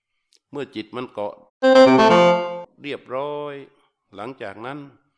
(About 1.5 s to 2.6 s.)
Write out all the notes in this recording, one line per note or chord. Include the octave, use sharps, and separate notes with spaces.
C4
C4
C3
A3
F3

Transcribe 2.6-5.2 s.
เรียบร้อยหลังจากนั้น